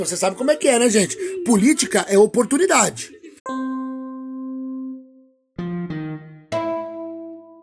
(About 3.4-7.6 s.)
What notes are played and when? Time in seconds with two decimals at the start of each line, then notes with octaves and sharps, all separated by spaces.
3.46 C4 C5
5.58 F3
5.90 D#3
6.52 E4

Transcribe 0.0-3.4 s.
Você sabe como é que é, né, gente? Política é oportunidade.